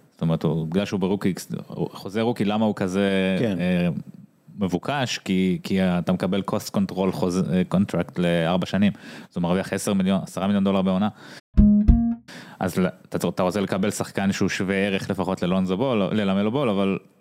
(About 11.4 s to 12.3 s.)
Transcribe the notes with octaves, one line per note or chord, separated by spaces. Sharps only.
G#3
A#3